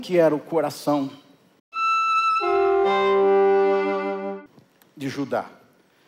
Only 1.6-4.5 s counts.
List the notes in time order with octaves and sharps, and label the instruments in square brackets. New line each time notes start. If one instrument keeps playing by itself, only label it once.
[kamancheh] E6
[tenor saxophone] F4 [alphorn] G4
[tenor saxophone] G3 [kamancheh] C5
[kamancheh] D4